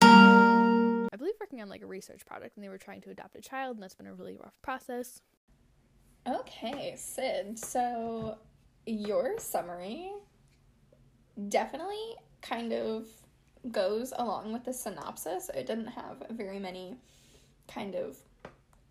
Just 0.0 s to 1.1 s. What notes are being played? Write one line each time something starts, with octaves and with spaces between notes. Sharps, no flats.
G3 A#3 A#4